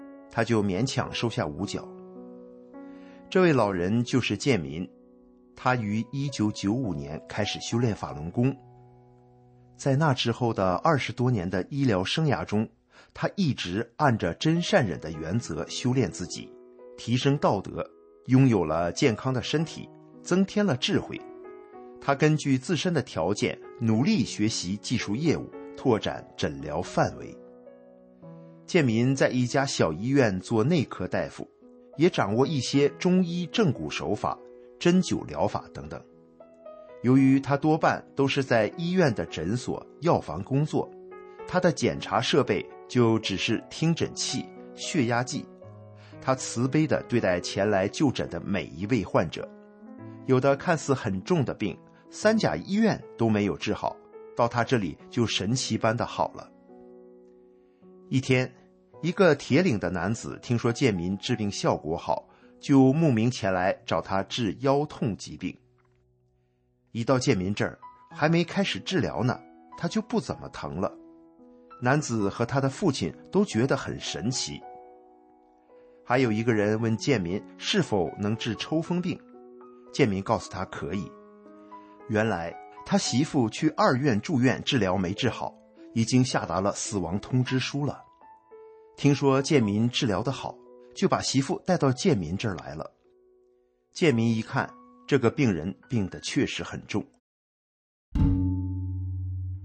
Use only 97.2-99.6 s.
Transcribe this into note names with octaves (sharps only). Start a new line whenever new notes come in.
F#2 D4